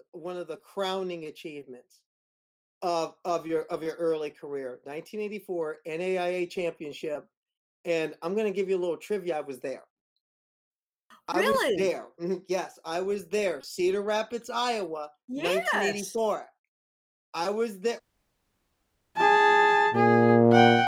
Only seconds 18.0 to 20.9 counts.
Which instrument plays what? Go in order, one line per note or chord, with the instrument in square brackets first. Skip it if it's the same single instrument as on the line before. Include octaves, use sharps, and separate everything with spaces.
[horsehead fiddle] G#4 A5
[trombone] A#2 [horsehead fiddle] G#4
[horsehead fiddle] F#5 G5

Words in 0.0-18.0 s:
One of the crowning achievements of of your of your early career, 1984 NAIA championship, and I'm going to give you a little trivia. I was there. I Really? was there. Mhm, Yes, I was there. Cedar Rapids, Iowa, Yes. 1984. I was there.